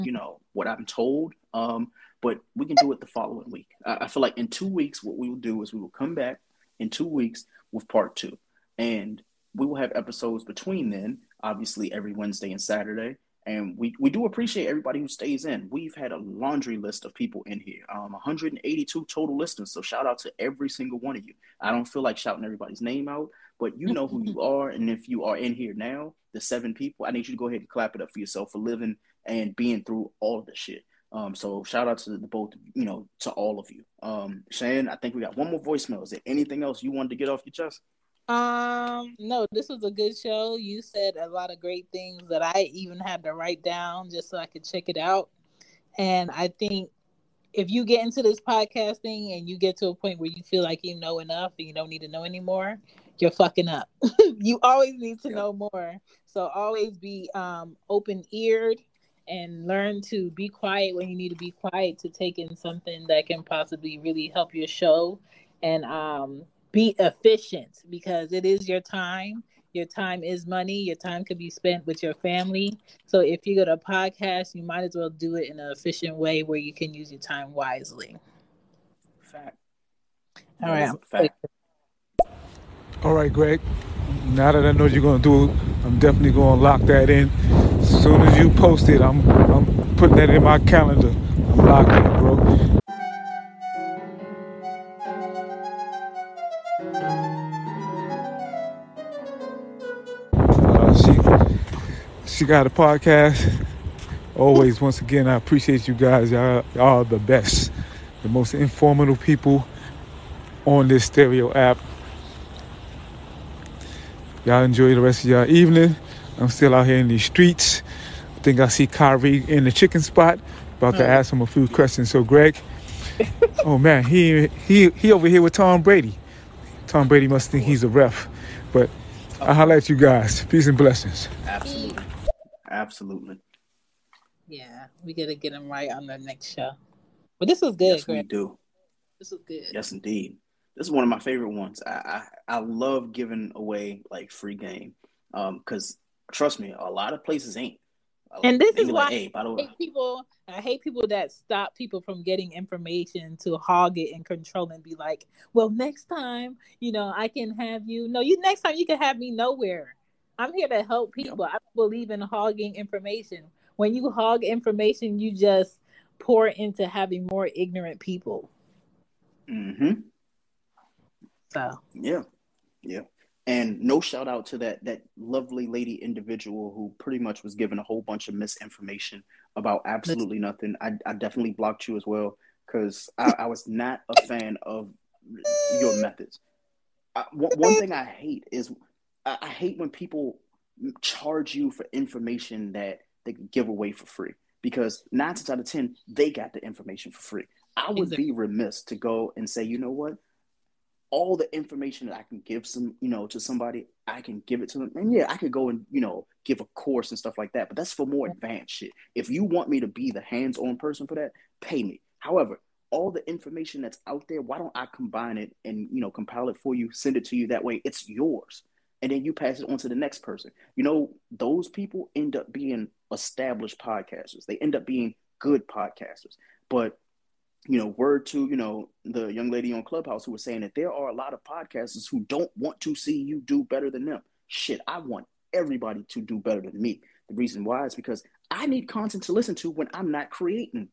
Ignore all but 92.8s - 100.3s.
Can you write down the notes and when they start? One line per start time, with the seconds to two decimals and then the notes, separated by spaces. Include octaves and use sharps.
92.87 F3 G3 G5
92.99 F#5
93.11 G5
93.24 G5
93.31 F#5
93.60 F#5
93.74 E3 F#3
93.96 F3 G3
94.19 F#3 G#3
94.62 F#5
94.99 G#5
95.05 F#3 G#3 G5
95.20 F#5
95.34 F#5
95.49 G5
95.63 G#5
95.77 G#5
95.92 G5
96.14 F#5
96.36 F5
96.50 E5
96.64 F5
96.79 E3 F#3
96.93 G5
97.00 D#3 F3
97.08 G#5
97.22 A5
97.36 A#5
97.52 A5
97.66 F3 G3 A#5
97.76 F3 G3
97.80 B5
97.88 E3 F#3
97.95 A#5
97.98 F3 G3
98.09 B3 C#4 G#5
98.23 G5
98.38 F#5
98.46 F5
98.53 E5
98.96 C4 D4 D#5
99.11 D5
99.18 B3 C#4
99.25 C#5
99.39 A3 B3 C5
99.79 C5
99.83 B4
100.05 B4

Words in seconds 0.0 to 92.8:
you know what I'm told. Um, but we can do it the following week. I, I feel like in two weeks, what we will do is we will come back in two weeks with part two. And we will have episodes between then, obviously every Wednesday and Saturday. And we, we do appreciate everybody who stays in. We've had a laundry list of people in here, um, 182 total listeners. So shout out to every single one of you. I don't feel like shouting everybody's name out, but you know who you are. And if you are in here now, the seven people, I need you to go ahead and clap it up for yourself for living and being through all of the shit. Um, so shout out to the both, you know, to all of you. Um, Shane, I think we got one more voicemail. Is there anything else you wanted to get off your chest? Um, no, this was a good show. You said a lot of great things that I even had to write down just so I could check it out. And I think if you get into this podcasting and you get to a point where you feel like you know enough and you don't need to know anymore, you're fucking up. you always need to know more. So always be um open eared and learn to be quiet when you need to be quiet to take in something that can possibly really help your show and um be efficient because it is your time. Your time is money. Your time could be spent with your family. So if you go to a podcast, you might as well do it in an efficient way where you can use your time wisely. Fact. All right. Fact. All right, Greg. Now that I know you're gonna do it, I'm definitely gonna lock that in. As soon as you post it, I'm I'm putting that in my calendar. I'm locked in, bro.